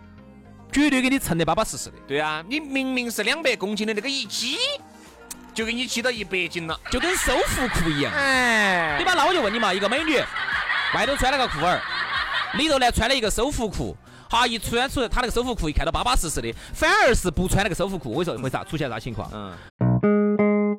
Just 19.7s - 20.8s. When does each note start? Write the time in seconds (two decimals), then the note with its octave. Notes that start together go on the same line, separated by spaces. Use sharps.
19.81 B1
20.04 G#3
20.39 G#3